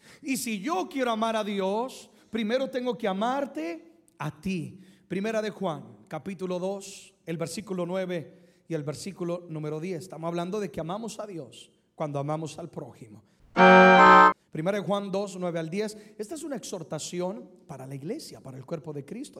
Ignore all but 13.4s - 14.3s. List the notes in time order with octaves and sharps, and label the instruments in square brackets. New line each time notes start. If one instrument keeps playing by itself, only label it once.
[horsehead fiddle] F#3 G5 [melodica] A#3
[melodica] D#4 A4 C6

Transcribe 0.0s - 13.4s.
Y si yo quiero amar a Dios, primero tengo que amarte a ti. Primera de Juan, capítulo 2, el versículo 9 y el versículo número 10. Estamos hablando de que amamos a Dios cuando amamos al prójimo.